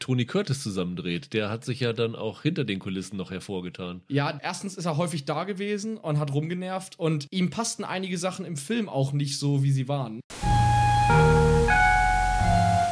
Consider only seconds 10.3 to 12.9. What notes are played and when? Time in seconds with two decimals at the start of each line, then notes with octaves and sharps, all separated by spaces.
10.43 F1 A#1 G#5
11.09 D#2 A#4
11.68 F#5 G#5
12.40 F2 G#2 F5